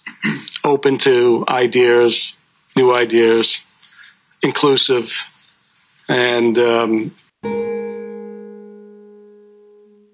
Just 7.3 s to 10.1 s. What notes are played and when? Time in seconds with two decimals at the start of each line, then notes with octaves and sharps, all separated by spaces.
7.43 G#3 A#4